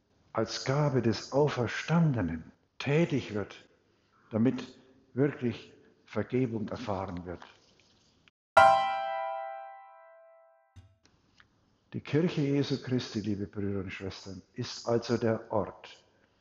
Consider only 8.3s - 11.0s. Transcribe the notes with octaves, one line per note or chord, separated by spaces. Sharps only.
E5 G5 B5 C6 F6